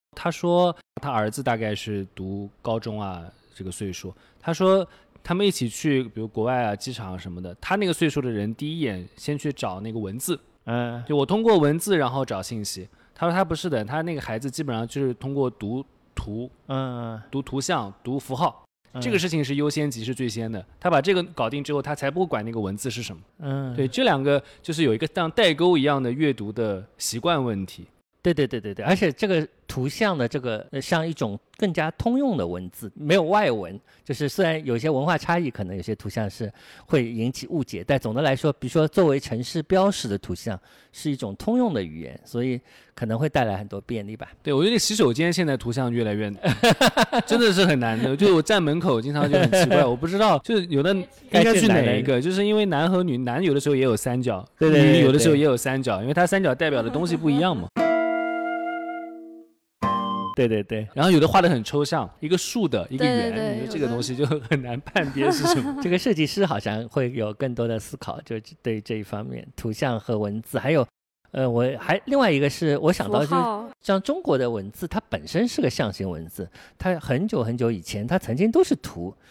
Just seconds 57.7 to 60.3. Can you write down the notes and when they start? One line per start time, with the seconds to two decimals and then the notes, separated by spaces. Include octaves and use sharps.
57.77 A#3 E4 F5
59.83 G2 A#2 C6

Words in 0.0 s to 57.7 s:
他说他儿子大概是读高中啊这个岁数，他说他们一起去，比如国外啊机场什么的，他那个岁数的人第一眼先去找那个文字，嗯，就我通过文字然后找信息。他说他不是的，他那个孩子基本上就是通过读图，嗯，读图像，读符号。这个事情是优先级是最先的，他把这个搞定之后，他才不管那个文字是什么。嗯，对，这两个就是有一个像代沟一样的阅读的习惯问题。对对对对对，而且这个图像的这个像一种。更加通用的文字，没有外文，就是虽然有些文化差异，可能有些图像是会引起误解，但总的来说，比如说作为城市标识的图像，是一种通用的语言，所以可能会带来很多便利吧。对我觉得洗手间现在图像越来越，真的是很难的。就我站门口，经常就很奇怪， 我不知道，就是有的应该去哪一个，就是因为男和女，男有的时候也有三角，对对，女有的时候也有三角，因为它三角代表的东西不一样嘛。